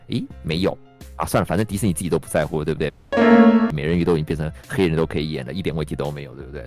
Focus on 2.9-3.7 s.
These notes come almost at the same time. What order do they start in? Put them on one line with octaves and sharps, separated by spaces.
C#5 A#3 A3